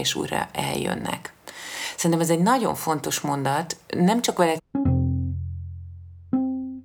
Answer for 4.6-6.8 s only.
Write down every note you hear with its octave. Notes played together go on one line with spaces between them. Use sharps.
C#4
F2 C3 C4
C4